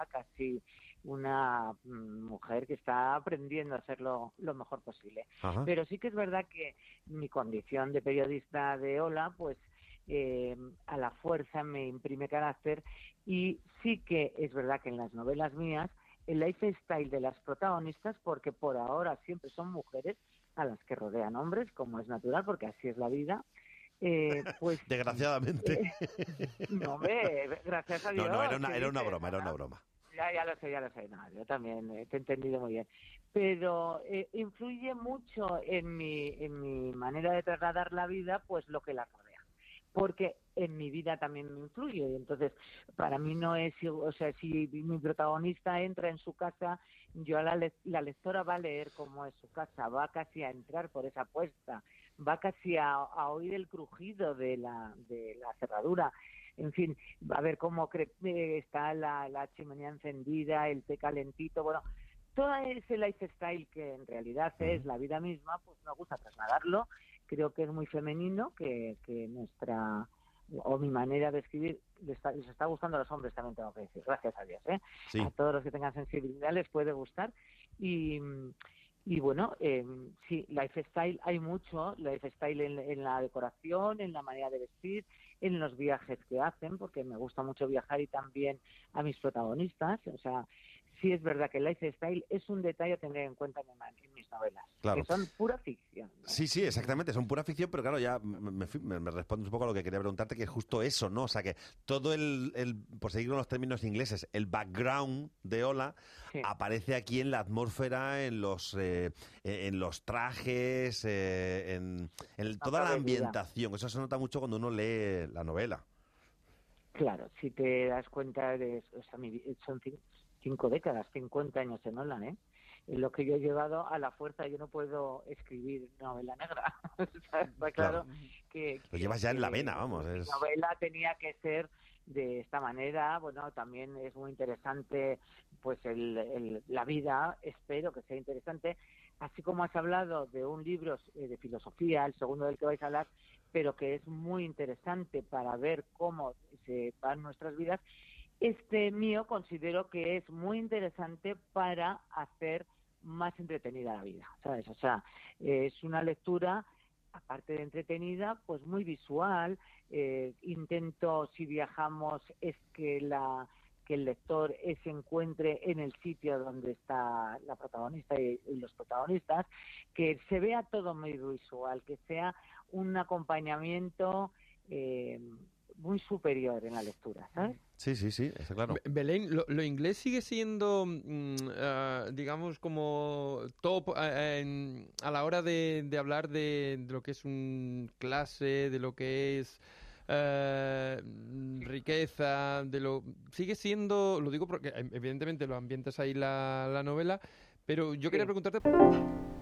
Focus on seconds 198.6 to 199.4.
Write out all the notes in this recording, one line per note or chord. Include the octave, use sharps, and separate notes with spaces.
D4
F4
C3 F3 D4 G4